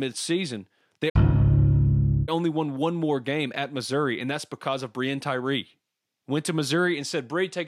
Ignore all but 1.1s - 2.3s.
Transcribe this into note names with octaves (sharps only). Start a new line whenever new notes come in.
G#1 C#2 G#2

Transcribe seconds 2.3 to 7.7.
only won one more game at Missouri, and that's because of Breein Tyree. Went to Missouri and said, "Bree, take